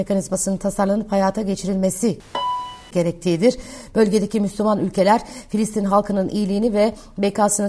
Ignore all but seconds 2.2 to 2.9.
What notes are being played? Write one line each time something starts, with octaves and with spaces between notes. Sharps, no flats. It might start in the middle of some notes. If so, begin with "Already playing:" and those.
B5